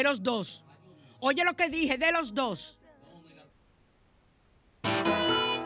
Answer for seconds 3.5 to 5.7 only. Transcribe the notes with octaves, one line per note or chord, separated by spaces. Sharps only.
A2 G3 E4
F2 G#3 E4 B4 D#5 G5
B2 A4 F6